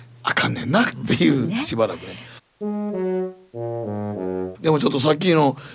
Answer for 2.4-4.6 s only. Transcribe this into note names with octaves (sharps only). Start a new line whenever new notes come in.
G#3
F#3
A#2
G#2
F#2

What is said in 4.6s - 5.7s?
でもちょっとさっきの